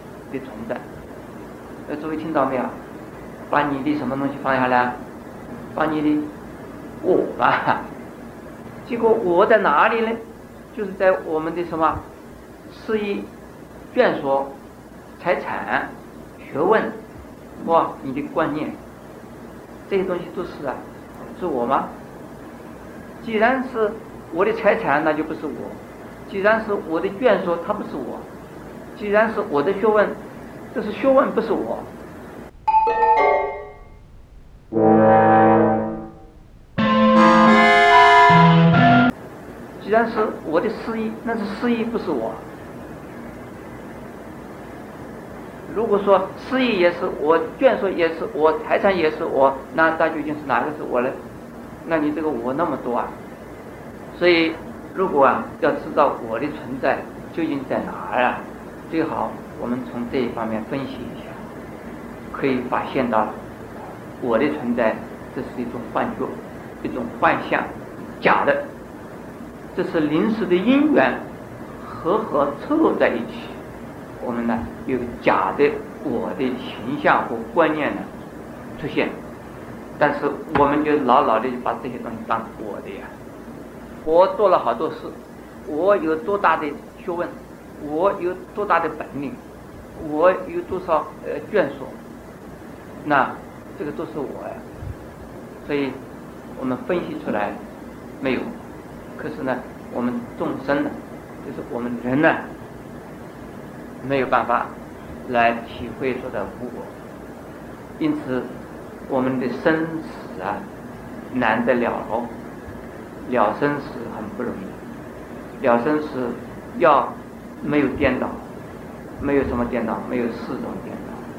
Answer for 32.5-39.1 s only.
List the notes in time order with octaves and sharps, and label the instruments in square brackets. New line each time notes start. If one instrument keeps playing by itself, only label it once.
[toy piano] A5
A#4 E5
A5
G4 G#4 C#5 D5 F5 F#5
[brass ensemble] A2 D#3 E3
[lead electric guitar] A3 [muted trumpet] C5
[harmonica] E3 F3
[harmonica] F4 G#4 [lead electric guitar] F#5
[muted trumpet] B5
[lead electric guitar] E3
[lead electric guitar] C2 B3 [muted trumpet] F5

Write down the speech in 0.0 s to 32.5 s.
己的存在？呃，诸位听到没有？把你的什么东西放下来？把你的我吧。结果我在哪里呢？就是在我们的什么事业、眷属、财产、学问，哇你的观念。这些东西都是啊，是我吗？既然是我的财产，那就不是我；既然是我的眷属，他不是我；既然是我的学问，这是学问，不是我；